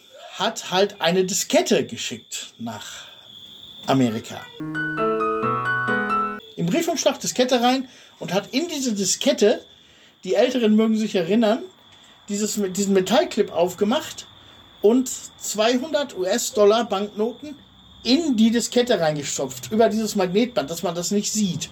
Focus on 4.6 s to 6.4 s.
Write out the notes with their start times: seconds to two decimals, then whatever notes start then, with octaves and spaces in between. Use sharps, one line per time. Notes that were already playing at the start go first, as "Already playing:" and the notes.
Already playing: D#3
4.75 F#6
4.97 A3 E4 E6
5.20 D#6
5.42 B2 E6
5.65 F#6
5.87 G#3 B3 F#6
6.10 E6